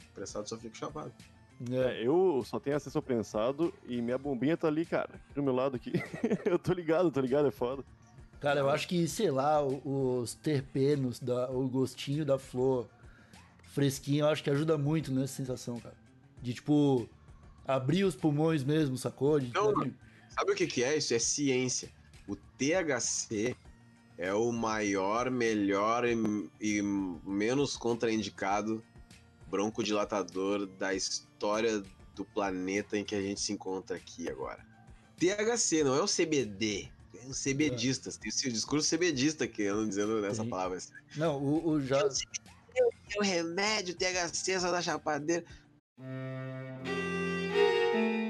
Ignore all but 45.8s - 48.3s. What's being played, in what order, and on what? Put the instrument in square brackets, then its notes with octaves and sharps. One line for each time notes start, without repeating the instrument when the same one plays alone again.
[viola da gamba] C3
F2 G4
F#4 G#4 A#4
A3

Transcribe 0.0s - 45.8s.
Prensado só fico chapado. É. É, eu só tenho acesso ao prensado e minha bombinha tá ali, cara, aqui do meu lado aqui. eu tô ligado, tô ligado, é foda. Cara, eu acho que, sei lá, os terpenos, da, o gostinho da flor fresquinho, eu acho que ajuda muito nessa sensação, cara. De, tipo, abrir os pulmões mesmo, sacou? De, Não, abrir- Sabe o que, que é isso? É ciência. O THC é o maior, melhor e, e menos contraindicado broncodilatador da história do planeta em que a gente se encontra aqui agora. THC não é o CBD. É os CBDistas. Tem esse discurso CBDista que andam dizendo nessa palavra. Não, o, o já. É o remédio, THC, só da chapadeira.